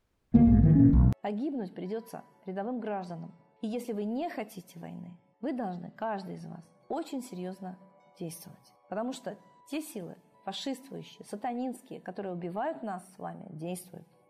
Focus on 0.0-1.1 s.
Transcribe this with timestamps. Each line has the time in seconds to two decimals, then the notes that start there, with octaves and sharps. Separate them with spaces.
0.34 D2 A#3 B3
0.47 A#1 G#2
0.63 D#3 E3
0.75 A#2 C#4
0.89 E1 B1